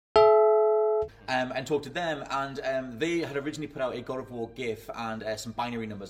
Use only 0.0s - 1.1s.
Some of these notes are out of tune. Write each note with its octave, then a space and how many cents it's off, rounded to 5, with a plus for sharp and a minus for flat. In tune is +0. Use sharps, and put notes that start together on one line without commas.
A4 -45 E5 +15